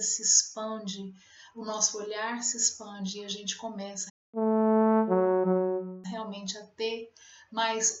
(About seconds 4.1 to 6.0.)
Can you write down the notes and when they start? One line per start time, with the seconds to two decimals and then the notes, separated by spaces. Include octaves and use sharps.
4.36 A3
5.09 F#3
5.45 F#3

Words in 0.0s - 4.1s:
se expande, o nosso olhar se expande e a gente começa